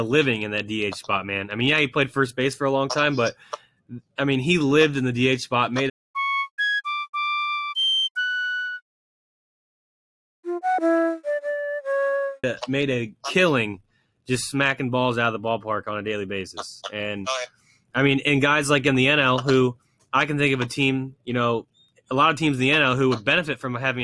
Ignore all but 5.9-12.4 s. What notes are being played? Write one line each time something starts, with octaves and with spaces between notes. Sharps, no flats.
C#6
G#6
D6
D6
G7
F#6
F4
F#5
E4
D5
D5
C#5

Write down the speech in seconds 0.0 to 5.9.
living in that DH spot, man. I mean, yeah, he played first base for a long time, but I mean, he lived in the DH spot, made